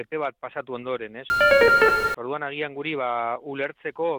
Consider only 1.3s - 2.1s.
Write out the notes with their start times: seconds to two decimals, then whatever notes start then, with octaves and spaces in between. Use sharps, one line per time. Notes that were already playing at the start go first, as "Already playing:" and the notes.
Already playing: F6
1.41 D5
1.51 C#5
1.61 A#4
1.82 A4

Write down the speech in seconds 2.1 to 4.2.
Orduan agian guri ba, ulertzeko